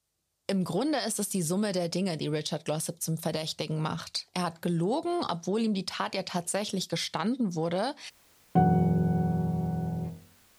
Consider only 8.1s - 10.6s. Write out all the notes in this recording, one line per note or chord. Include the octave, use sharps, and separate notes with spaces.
E1 F#2 F#5